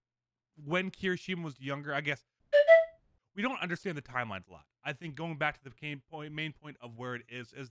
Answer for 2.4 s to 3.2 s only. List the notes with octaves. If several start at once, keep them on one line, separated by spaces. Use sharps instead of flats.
D5
E5